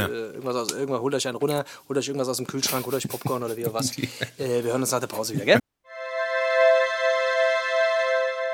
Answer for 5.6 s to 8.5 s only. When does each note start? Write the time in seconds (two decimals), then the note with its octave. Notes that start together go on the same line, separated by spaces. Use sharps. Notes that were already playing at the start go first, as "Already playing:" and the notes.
5.84 C5 E5 A6 C7